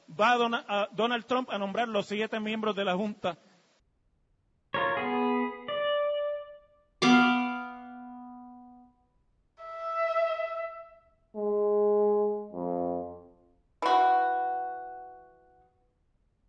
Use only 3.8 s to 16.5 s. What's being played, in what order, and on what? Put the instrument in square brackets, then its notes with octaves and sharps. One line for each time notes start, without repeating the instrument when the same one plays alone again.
[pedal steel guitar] F4 A#4 C#5
B3 G#4
D5
[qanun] B3 F5 D6
[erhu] E5
[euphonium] G#3
F2
[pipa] E3 F#4